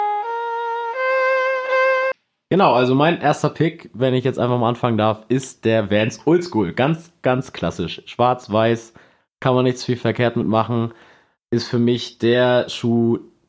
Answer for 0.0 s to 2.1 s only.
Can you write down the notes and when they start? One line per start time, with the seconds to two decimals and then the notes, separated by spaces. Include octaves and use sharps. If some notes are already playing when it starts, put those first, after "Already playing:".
Already playing: G#4
0.25 A#4
0.97 C5
1.69 C5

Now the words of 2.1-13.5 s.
Genau, also mein erster Pick, wenn ich jetzt einfach mal anfangen darf, ist der Vans Oldschool. Ganz, ganz klassisch. Schwarz-Weiß, kann man nichts viel verkehrt mitmachen. Ist für mich der Schuh,